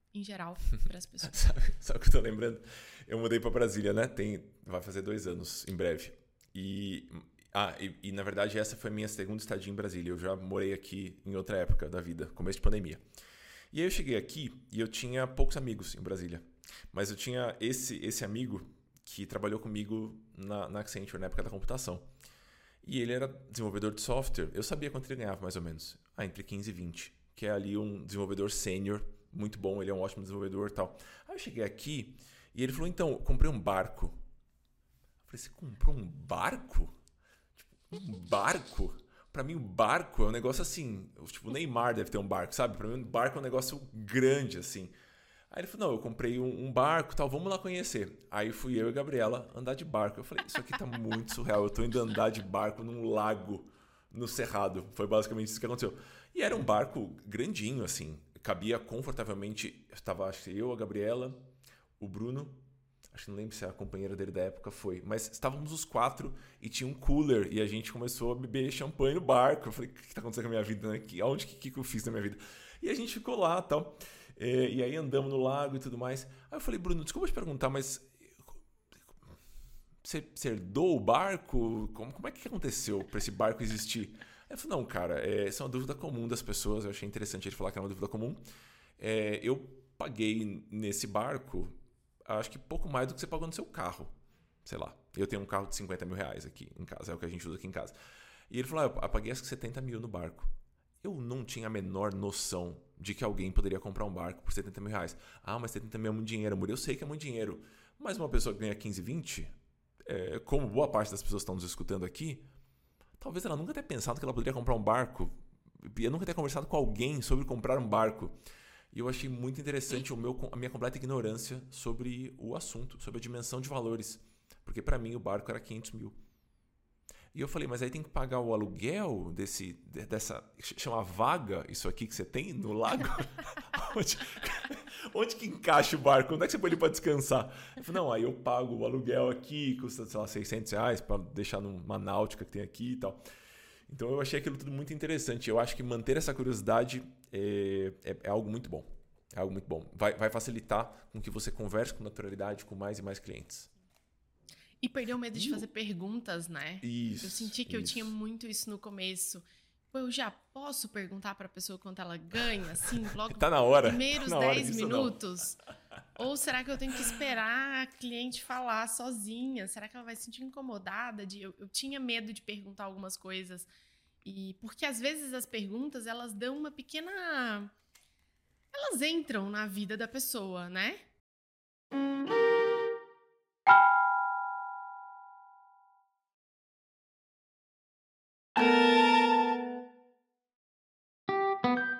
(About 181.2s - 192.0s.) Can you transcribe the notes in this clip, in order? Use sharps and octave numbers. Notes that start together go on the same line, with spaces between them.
C#4
G4 A#4
G5 G#5 B5 F6
A3 B3 A#4 A5 A6
G4
B3
G6